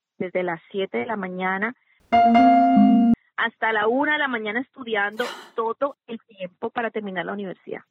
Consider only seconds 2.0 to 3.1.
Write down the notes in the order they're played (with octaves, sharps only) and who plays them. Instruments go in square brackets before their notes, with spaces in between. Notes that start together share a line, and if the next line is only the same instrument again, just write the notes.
[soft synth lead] A#3 [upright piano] F5
[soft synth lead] A#3
[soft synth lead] C4 [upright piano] F5
[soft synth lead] G#3
A#3